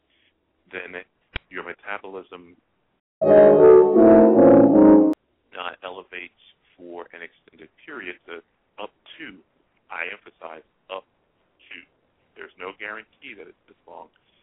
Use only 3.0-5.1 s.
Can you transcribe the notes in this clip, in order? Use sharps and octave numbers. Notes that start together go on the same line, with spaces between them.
G2 D#3 G#3 F#4 C#5 D#5
F#4 A4
A3 A#3 C4 D#4 E4 F#4
A#2 E3 F3 A3 C4 C#4
F#3 G#3 C4 C#4 D#4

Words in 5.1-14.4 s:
uh, elevates for an extended period to up to, I emphasize, up to. There's no guarantee that it's this long,